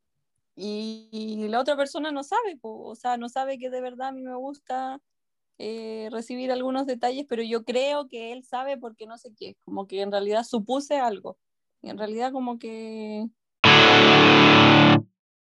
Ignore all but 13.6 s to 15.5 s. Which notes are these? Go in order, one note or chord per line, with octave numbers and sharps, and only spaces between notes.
A2 D3 F#3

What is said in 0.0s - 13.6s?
Y, y la otra persona no sabe, po, o sea, no sabe que de verdad a mí me gusta eh, recibir algunos detalles, pero yo creo que él sabe porque no sé qué, como que en realidad supuse algo. En realidad como que